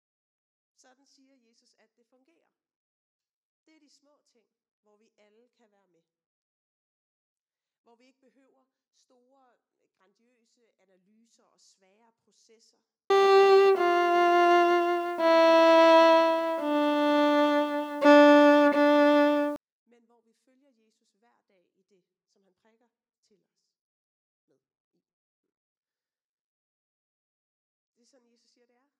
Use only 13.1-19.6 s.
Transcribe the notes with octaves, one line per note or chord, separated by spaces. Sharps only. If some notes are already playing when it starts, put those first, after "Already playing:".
Already playing: G4
F4
E4
D4
D4
D4